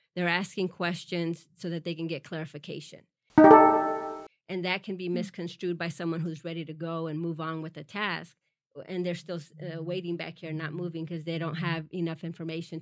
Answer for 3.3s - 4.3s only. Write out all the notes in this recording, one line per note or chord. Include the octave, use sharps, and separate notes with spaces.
D#4
G4
A4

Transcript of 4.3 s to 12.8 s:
and that can be misconstrued by someone who's ready to go and move on with the task and they're still uh, waiting back here, not moving because they don't have enough information